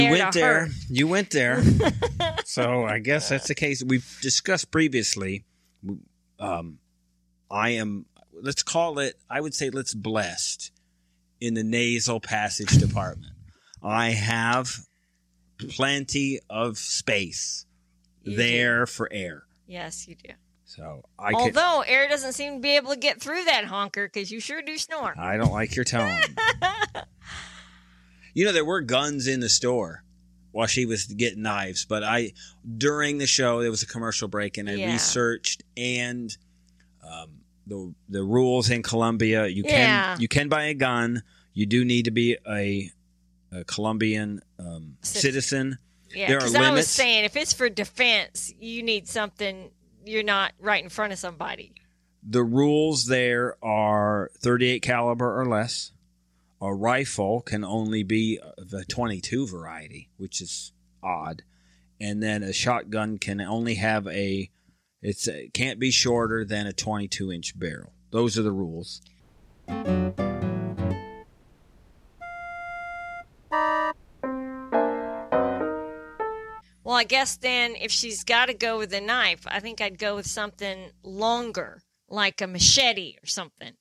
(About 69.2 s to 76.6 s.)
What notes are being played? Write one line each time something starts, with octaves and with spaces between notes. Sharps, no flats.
A3 C4 C#4 F5
F2 F#3 A#3 D4 C#5
E2 B2 G3 F4 D5 F5
A2 E3 F#3
F#2 A2 E3
A4
F5
D#4 D5 A#5 B5
C4
A#3 D4 C5 E5 G#5
F#2 C4 B4 C5 D#5
D#4 A#4
A4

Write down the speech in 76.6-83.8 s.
Well, I guess then if she's got to go with a knife, I think I'd go with something longer, like a machete or something.